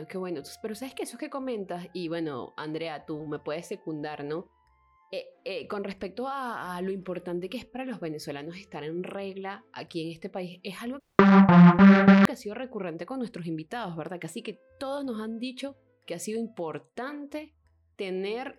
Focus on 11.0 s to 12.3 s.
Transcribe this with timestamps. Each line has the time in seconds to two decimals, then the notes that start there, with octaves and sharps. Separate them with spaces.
11.19 G3
11.49 F3
11.79 G3
12.08 G3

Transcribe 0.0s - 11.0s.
qué bueno. Pero sabes que eso que comentas, y bueno, Andrea, tú me puedes secundar, ¿no? Eh, eh, con respecto a, lo importante que es para los venezolanos estar en regla aquí en este país, es algo